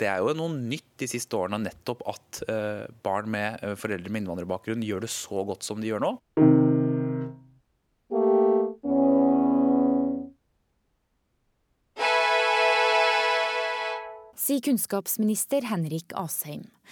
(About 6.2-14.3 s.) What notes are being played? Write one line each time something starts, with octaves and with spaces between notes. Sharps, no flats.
C3 D#3
A3 A#3 G4
E2 B3 C#4
A4 B4 E5 G#5 B5 C#6